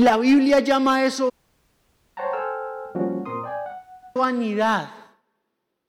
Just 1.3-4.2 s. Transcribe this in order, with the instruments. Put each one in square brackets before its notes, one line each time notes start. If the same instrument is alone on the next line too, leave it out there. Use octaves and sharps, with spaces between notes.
[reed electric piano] C5 C#5 F#5 G5 A5 A#5
A4 C5 G5 G#5 E6 F6
F3 G3 A#3 C#4 F#4
A#2 C4 A#4 C6 D#6
D5 G5 G#5
F#5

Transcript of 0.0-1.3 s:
la Biblia llama eso